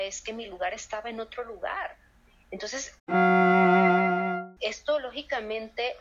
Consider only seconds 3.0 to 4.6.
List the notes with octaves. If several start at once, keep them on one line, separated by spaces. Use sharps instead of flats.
F#3 F5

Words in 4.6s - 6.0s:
esto lógicamente